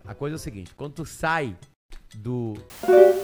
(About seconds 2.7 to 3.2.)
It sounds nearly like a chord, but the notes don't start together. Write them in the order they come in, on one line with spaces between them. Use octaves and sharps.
F5 F#4 D5 G4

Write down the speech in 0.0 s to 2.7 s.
A coisa é o seguinte: quando tu sai do,